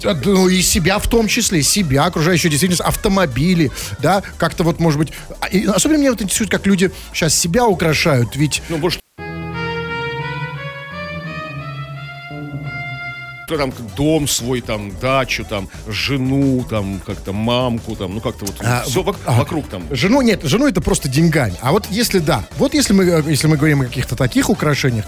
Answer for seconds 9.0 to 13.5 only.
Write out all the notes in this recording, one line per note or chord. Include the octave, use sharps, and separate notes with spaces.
E2 E3 G#4
E2 E3
B2
C2 C3 A#4
C2 C3 A#4
C#2 C#3
D#3
D3 B4
D#2 D#3
C#5
F2 F3 D5
E2 E3
D#2 D#3
D#2 D#3 D#5
D2 D3
C#2 C#3
E5
F5
D2 D3
C#2 C#3
C2 C3
B2 F5
C2 C3